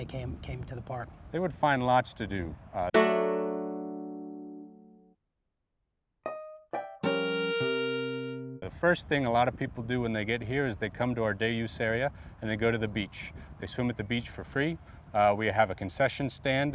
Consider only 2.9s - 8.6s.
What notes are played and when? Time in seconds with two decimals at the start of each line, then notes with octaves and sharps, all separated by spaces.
2.94 F#3 A3 D4 F#4
6.26 D#5
6.73 D5 E5 G5
7.03 F3 G3 C#4 A#4
7.60 C3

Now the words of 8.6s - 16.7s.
the first thing a lot of people do when they get here is they come to our day use area and they go to the beach. They swim at the beach for free. Uh, we have a concession stand